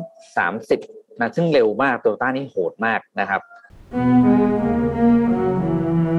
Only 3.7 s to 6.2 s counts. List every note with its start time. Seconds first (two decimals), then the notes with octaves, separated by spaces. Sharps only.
3.93 E2 B2 B3
4.27 G#3
4.61 D#2 C#3 A#3
4.95 A#3
5.29 F#2 C#3 F#3
5.63 E3